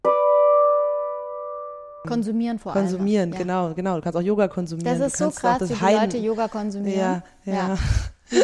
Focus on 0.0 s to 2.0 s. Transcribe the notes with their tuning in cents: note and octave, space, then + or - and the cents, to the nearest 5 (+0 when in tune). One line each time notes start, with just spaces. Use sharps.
B4 +0 D5 +0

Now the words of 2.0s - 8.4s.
Konsumieren vor allem. konsumieren, Ja. genau, genau. Du kannst auch Yoga konsumieren. Das ist so krass, wie die Heiden- Leute Yoga konsumieren. Ja, ja,